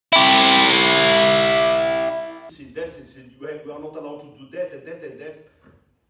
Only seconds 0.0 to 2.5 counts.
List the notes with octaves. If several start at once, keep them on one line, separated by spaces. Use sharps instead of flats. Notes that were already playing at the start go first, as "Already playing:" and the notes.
E4 G4